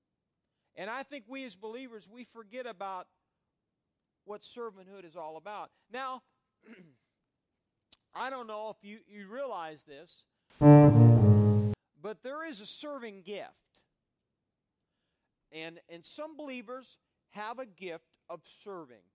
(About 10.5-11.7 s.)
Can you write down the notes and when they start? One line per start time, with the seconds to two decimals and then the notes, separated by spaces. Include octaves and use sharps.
10.62 D3
10.92 A#2
11.21 G#2